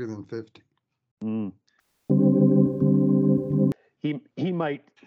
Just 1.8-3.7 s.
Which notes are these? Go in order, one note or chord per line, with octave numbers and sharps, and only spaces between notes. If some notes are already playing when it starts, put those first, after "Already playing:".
D3 G3 C4
D3 G3 C4
D3 G3 C4